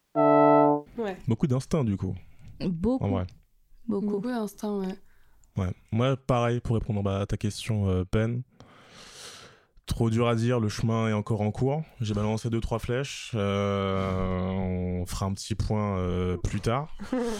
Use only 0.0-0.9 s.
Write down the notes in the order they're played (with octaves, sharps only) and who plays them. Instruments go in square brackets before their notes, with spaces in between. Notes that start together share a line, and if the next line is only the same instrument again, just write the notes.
[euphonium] D3 [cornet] E5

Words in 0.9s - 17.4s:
Ouais. Beaucoup d'instinct, du coup, Beaucoup, en vrai. beaucoup. beaucoup d'instinct ouais Ouais. Moi, pareil, pour répondre à ta question, euh, Pen. Trop dur à dire, le chemin est encore en cours. J'ai balancé deux trois flèches. euh, on fera un petit point euh, plus tard.